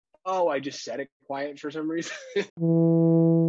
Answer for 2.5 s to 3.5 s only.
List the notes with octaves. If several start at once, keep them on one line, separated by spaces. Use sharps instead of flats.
E3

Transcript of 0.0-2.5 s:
oh, I just said it quiet for some reason,